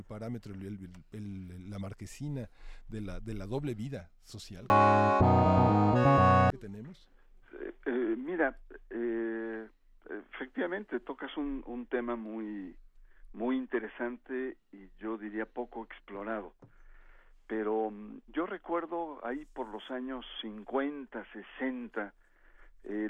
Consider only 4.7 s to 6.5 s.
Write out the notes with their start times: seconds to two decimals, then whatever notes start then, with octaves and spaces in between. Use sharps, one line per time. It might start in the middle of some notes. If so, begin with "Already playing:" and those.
Already playing: G#2 G#3 C#4 F#4
5.20 F#2 B2 D#3 B3 D#4
5.45 F#2
5.57 B2
5.69 G#2
5.93 B2 B3 F#4 C#5
6.05 C#3
6.18 F#2 B2